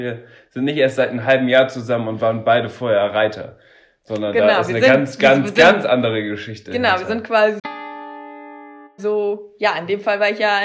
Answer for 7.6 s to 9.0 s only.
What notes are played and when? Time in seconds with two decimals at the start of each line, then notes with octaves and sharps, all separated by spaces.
7.65 D4 G#4